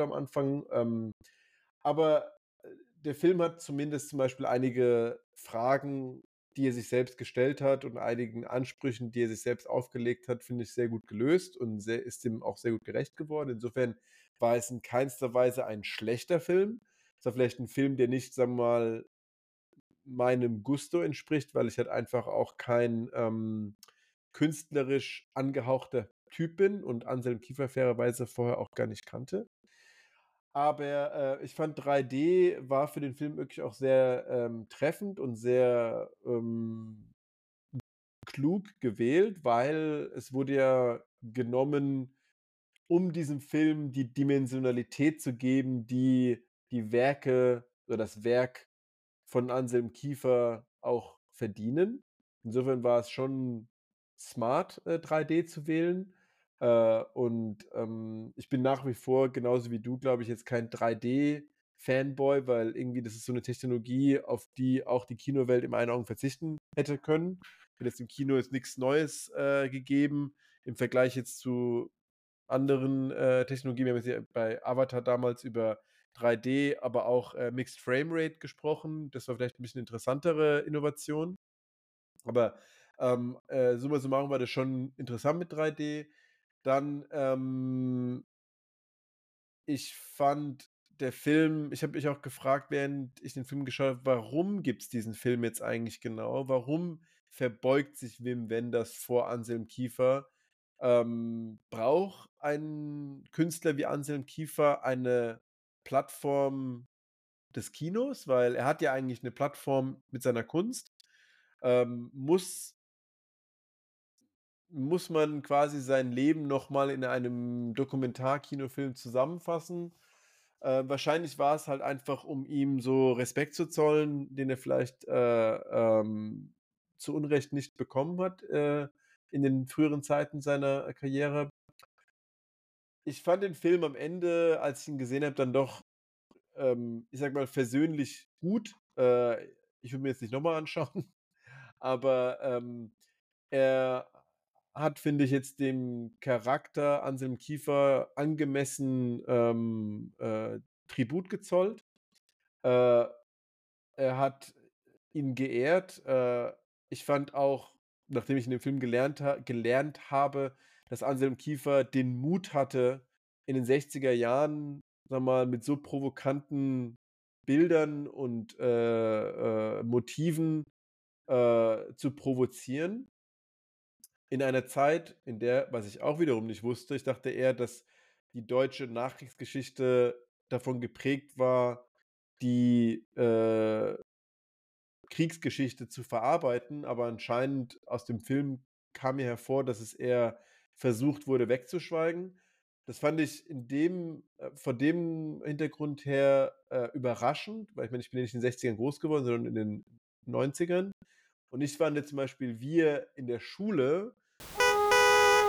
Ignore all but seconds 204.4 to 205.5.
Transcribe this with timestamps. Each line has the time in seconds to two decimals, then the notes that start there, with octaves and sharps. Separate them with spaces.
204.60 G#4 B4
204.92 B4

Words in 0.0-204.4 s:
am Anfang. Ähm, aber äh, der Film hat zumindest zum Beispiel einige Fragen, die er sich selbst gestellt hat und einigen Ansprüchen, die er sich selbst aufgelegt hat, finde ich sehr gut gelöst und sehr, ist dem auch sehr gut gerecht geworden. Insofern war es in keinster Weise ein schlechter Film. Es war vielleicht ein Film, der nicht, sagen wir mal, meinem Gusto entspricht, weil ich halt einfach auch kein ähm, künstlerisch angehauchter Typ bin und Anselm Kiefer fairerweise vorher auch gar nicht kannte. Aber äh, ich fand 3D war für den Film wirklich auch sehr ähm, treffend und sehr ähm, klug gewählt, weil es wurde ja genommen, um diesem Film die Dimensionalität zu geben, die die Werke oder das Werk von Anselm Kiefer auch verdienen. Insofern war es schon smart, äh, 3D zu wählen. Äh, und ähm, ich bin nach wie vor, genauso wie du, glaube ich, jetzt kein 3D-Fanboy, weil irgendwie das ist so eine Technologie, auf die auch die Kinowelt im einen Augen verzichten hätte können. Hat jetzt im Kino jetzt nichts Neues äh, gegeben im Vergleich jetzt zu anderen äh, Technologien. Wir haben jetzt ja bei Avatar damals über 3D, aber auch äh, Mixed Frame Rate gesprochen. Das war vielleicht ein bisschen interessantere Innovation. Aber ähm, äh, summa summarum war das schon interessant mit 3D. Dann, ähm, ich fand der Film, ich habe mich auch gefragt, während ich den Film geschaut habe, warum gibt es diesen Film jetzt eigentlich genau? Warum verbeugt sich Wim Wenders vor Anselm Kiefer? Ähm, braucht ein Künstler wie Anselm Kiefer eine Plattform des Kinos, weil er hat ja eigentlich eine Plattform mit seiner Kunst. ähm, muss muss man quasi sein Leben nochmal in einem Dokumentarkinofilm zusammenfassen. Äh, wahrscheinlich war es halt einfach, um ihm so Respekt zu zollen, den er vielleicht äh, ähm, zu Unrecht nicht bekommen hat äh, in den früheren Zeiten seiner Karriere. Ich fand den Film am Ende, als ich ihn gesehen habe, dann doch, ähm, ich sag mal, versöhnlich gut. Äh, ich will mir jetzt nicht nochmal anschauen, aber ähm, er hat, finde ich, jetzt dem Charakter Anselm Kiefer angemessen ähm, äh, Tribut gezollt. Äh, er hat ihn geehrt. Äh, ich fand auch, nachdem ich in dem Film gelernt, ha gelernt habe, dass Anselm Kiefer den Mut hatte, in den 60er Jahren, sag mal, mit so provokanten Bildern und äh, äh, Motiven äh, zu provozieren. In einer Zeit, in der, was ich auch wiederum nicht wusste, ich dachte eher, dass die deutsche Nachkriegsgeschichte davon geprägt war, die äh, Kriegsgeschichte zu verarbeiten, aber anscheinend aus dem Film kam mir hervor, dass es eher versucht wurde wegzuschweigen. Das fand ich in dem, äh, von dem Hintergrund her äh, überraschend, weil ich meine, ich bin ja nicht in den 60ern groß geworden, sondern in den 90ern. Und ich fand zum Beispiel, wir in der Schule